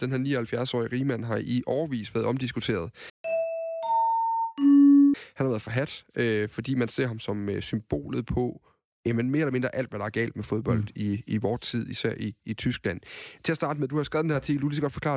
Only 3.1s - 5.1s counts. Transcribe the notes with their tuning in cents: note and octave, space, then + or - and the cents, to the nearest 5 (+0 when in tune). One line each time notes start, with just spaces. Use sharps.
E5 -5
A#5 -45
C#4 +30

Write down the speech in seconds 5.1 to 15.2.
Han har været forhat, øh, fordi man ser ham som øh, symbolet på jamen, mere eller mindre alt, hvad der er galt med fodbold mm. i, i vores tid, især i, i Tyskland. Til at starte med, du har skrevet den her artikel, du lige så godt forklare